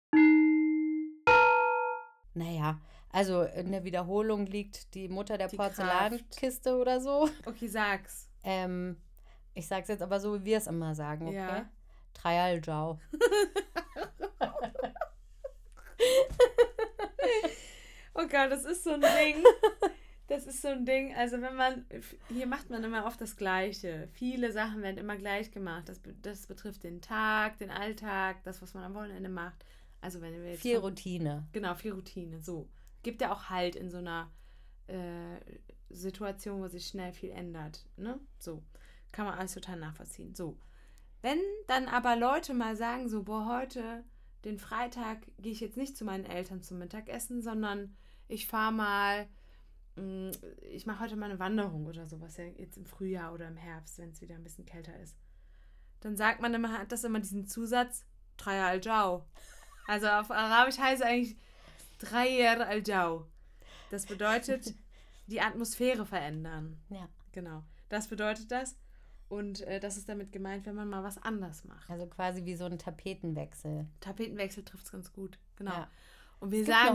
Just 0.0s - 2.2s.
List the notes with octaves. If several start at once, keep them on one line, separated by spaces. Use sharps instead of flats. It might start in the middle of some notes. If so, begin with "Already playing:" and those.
D#4 C7
B4 A5 A#5 F6 D#7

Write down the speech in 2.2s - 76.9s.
Naja, also in der Wiederholung liegt die Mutter der Die Porzellankiste oder so. Okay, sag's. Ähm, ich sag's jetzt aber so, wie wir es immer sagen, okay? Ja. Trial-Jau. Oh Gott, das ist so ein Ding. Das ist so ein Ding. Also wenn man, hier macht man immer oft das Gleiche. Viele Sachen werden immer gleich gemacht. Das, das betrifft den Tag, den Alltag, das, was man am Wochenende macht. Also wenn wir jetzt Viel von- Routine. Genau, viel Routine. So. Gibt ja auch Halt in so einer äh, Situation, wo sich schnell viel ändert. Ne? So. Kann man alles total nachvollziehen. So. Wenn dann aber Leute mal sagen, so, boah, heute, den Freitag, gehe ich jetzt nicht zu meinen Eltern zum Mittagessen, sondern ich fahre mal ich mache heute mal eine Wanderung oder sowas, ja, jetzt im Frühjahr oder im Herbst, wenn es wieder ein bisschen kälter ist. Dann sagt man immer, hat das immer diesen Zusatz, Dreier al Jau. Also auf Arabisch heißt es eigentlich Dreier al Jau. Das bedeutet, die Atmosphäre verändern. Ja. Genau. Das bedeutet das. Und äh, das ist damit gemeint, wenn man mal was anders macht. Also quasi wie so ein Tapetenwechsel. Tapetenwechsel trifft es ganz gut. Genau. Ja. Und wir Es gibt sagen.